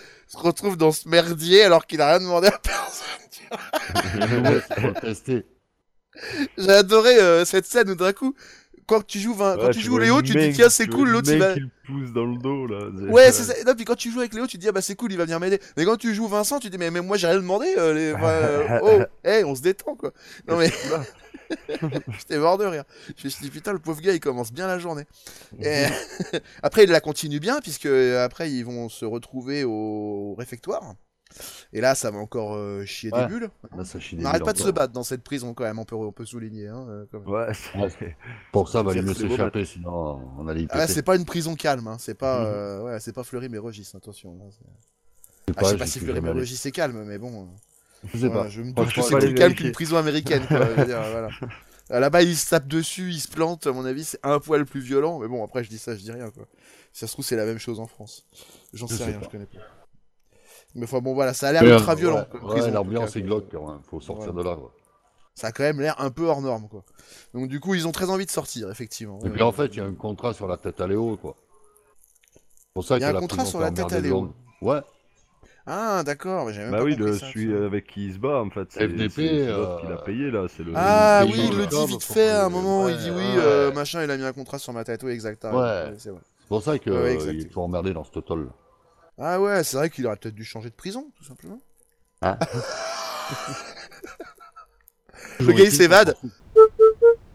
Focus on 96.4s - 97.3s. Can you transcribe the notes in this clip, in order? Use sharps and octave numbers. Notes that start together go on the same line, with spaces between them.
A4
A4
A#4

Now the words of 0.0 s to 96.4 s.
se retrouve dans ce merdier alors qu'il a rien demandé à personne. Ouais, c'est pour tester. J'ai adoré euh, cette scène où d'un coup, quand tu joues, quand Ouais, tu tu joues Léo, tu te dis tiens c'est cool, l'autre il va. pousse dans le dos, là. Ouais, c'est ça. Non, puis quand tu joues avec Léo, tu te dis ah bah c'est cool, il va venir m'aider. Mais quand tu joues Vincent, tu te dis mais, mais moi j'ai rien demandé. euh, les... euh, oh, hey, on se détend quoi. Non mais j'étais mort de rire. Je me suis dit putain le pauvre gars il commence bien la journée. Et... après il la continue bien puisque euh, après ils vont se retrouver au réfectoire. Et là ça va encore euh, chier Ouais. des bulles. Là, ça chie On n'arrête pas de se battre dans cette prison quand même. On peut on peut souligner. Hein, euh, quand même. Ouais, Pour ça, va mieux s'échapper, sinon on allait y Ah, c'est pas une prison calme, hein. c'est pas, Mhm. euh, ouais, c'est pas Fleury Mérogis, attention. là, c'est- Je sais Ah, je sais pas, si Fleury jamais allé. Mérogis c'est calme, mais bon. Je sais pas. je me doute que c'est pas plus calme qu'une prison américaine, quoi. je veux dire, voilà. Ah, Là-bas, ils se tapent dessus, ils se plantent, à mon avis, c'est un poil plus violent, mais bon, après, je dis ça, je dis rien, quoi. Si ça se trouve, c'est la même chose en France. J'en Je sais sais rien, pas. je connais pas. Mais enfin, bon, voilà, ça a l'air ultra euh, violent. ouais, l'ambiance cas, est glauque, quand même. Faut sortir Ouais. de là, quoi. Ça a quand même l'air un peu hors norme, quoi. Donc du coup, ils ont très envie de sortir, effectivement. Et puis en fait, il y a un contrat sur la tête à Léo, quoi. C'est pour ça Il y a un a contrat sur la tête à emmerdé Léo. Ouais, Ah, d'accord, mais j'avais même Bah pas oui, compris le, ça, celui avec qui il se bat, en fait. C'est FDP, c'est- c'est l'autre qui l'a euh, payé, là. C'est le. Ah le oui, il le dit vite fait à un moment, il ouais, dit oui, ouais. euh, machin, il a mis un contrat sur ma tête, oui, exact. Ouais. c'est vrai. c'est pour ça qu'il est toujours emmerdé dans ce total. Ah ouais, c'est vrai qu'il aurait peut-être dû changer de prison, tout simplement. Hein Le gars, il s'évade.